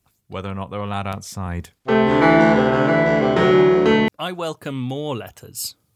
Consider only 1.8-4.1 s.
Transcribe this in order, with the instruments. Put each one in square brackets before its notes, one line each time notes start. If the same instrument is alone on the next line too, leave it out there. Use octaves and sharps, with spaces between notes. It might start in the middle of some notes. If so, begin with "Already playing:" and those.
[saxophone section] C3 [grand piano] A3
[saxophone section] D2
E3
D2
C3
D2
E3
D2
C3
[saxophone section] D2 [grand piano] F#3
[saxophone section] E3
D2
[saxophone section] B2 [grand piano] A3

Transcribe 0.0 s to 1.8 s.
whether or not they're allowed outside.